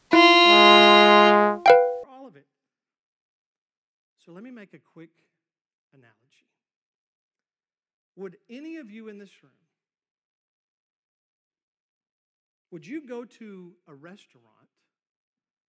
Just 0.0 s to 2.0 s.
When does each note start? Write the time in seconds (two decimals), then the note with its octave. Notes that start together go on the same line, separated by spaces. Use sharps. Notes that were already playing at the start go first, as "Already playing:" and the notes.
0.13 E4 F4
0.46 G#3
1.66 B4 F5 G5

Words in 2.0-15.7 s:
all of it. So let me make a quick analogy. Would any of you in this room, would you go to a restaurant